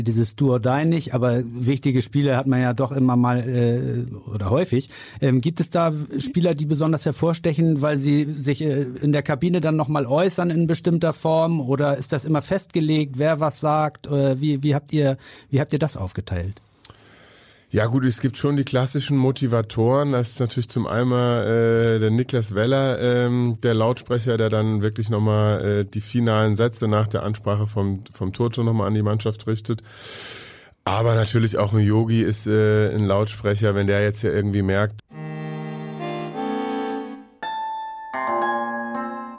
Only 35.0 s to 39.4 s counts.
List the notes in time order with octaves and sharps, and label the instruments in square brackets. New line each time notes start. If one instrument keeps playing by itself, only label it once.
[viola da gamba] D#3 A3 G4
[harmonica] D4 F4
[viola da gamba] A3 B3 C#4 [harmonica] A4 G5
[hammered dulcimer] A5
C3
A#2
G#5
C4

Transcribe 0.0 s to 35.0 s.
dieses Do or Die nicht, aber wichtige Spiele hat man ja doch immer mal äh, oder häufig. Ähm, gibt es da Spieler, die besonders hervorstechen, weil sie sich äh, in der Kabine dann nochmal äußern in bestimmter Form oder ist das immer festgelegt, wer was sagt? Äh, wie, wie, habt ihr, wie habt ihr das aufgeteilt? Ja gut, es gibt schon die klassischen Motivatoren. Das ist natürlich zum einen äh, der Niklas Weller, ähm, der Lautsprecher, der dann wirklich nochmal äh, die finalen Sätze nach der Ansprache vom, vom Toto nochmal an die Mannschaft richtet. Aber natürlich auch ein Yogi ist äh, ein Lautsprecher, wenn der jetzt ja irgendwie merkt,